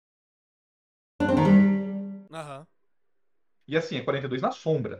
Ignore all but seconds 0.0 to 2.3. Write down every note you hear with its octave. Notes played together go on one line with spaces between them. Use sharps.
D4
C4
D#3
G3